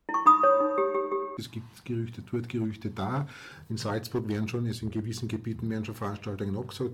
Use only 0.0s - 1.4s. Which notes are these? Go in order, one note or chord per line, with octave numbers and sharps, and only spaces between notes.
E4
C#6
D#4 B5 D#6
C#5
D#4
G4
G4
G4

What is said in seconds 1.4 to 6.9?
es gibt Gerüchte dort, Gerüchte da. In Salzburg werden schon, also in gewissen Gebieten werden schon Veranstaltungen abgesagt.